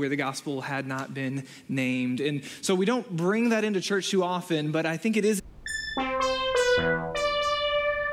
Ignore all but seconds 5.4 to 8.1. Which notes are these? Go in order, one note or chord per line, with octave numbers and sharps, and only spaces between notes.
A6
C4
C5
B4
E2
D5
D5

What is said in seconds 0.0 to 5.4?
where the gospel had not been named. And so we don't bring that into church too often, but I think it is